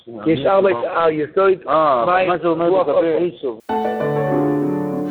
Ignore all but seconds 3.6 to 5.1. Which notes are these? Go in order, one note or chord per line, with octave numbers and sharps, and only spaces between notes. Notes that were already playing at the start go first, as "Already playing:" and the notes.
A3 F#5 A5
B4 D5
D3 B4 D5
A4 C#5
F#4
D4 F4 G#4
F#3
D4